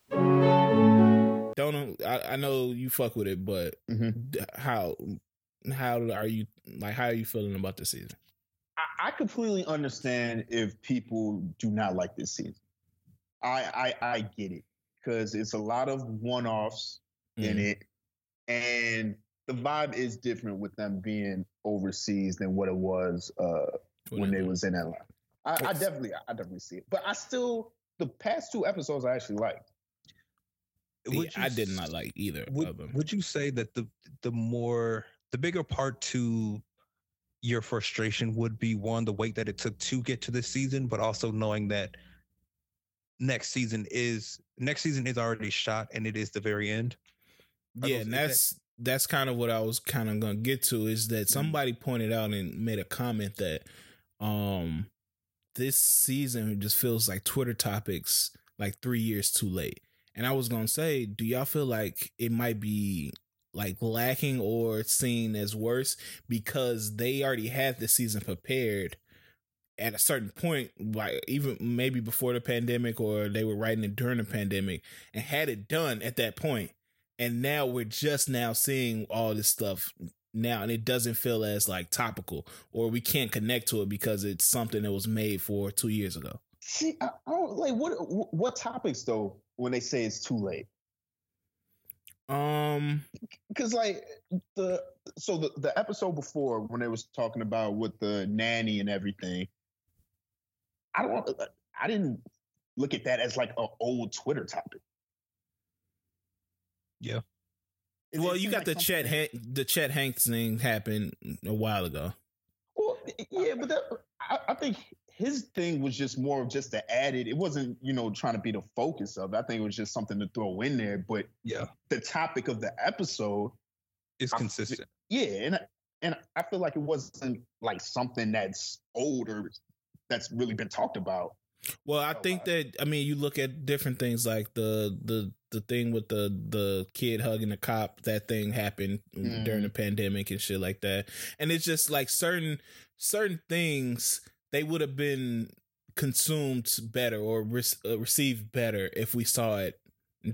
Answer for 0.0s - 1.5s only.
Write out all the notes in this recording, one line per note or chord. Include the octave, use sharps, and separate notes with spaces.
C#3 F#3 C#4 C#5
A4
A2 A3 C#4 A4
F#4